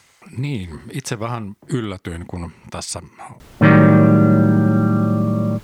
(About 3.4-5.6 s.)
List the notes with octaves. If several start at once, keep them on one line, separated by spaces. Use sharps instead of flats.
A2 D#3 F#3 G3